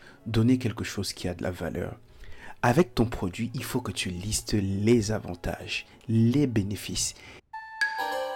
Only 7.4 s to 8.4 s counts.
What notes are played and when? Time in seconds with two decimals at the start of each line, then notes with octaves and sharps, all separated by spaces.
7.54 A5
7.81 G#6
7.99 D4 A#4 B4 G5
8.12 C5 D5 B5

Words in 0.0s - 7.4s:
donner quelque chose qui a de la valeur. Avec ton produit, il faut que tu listes les avantages, les bénéfices.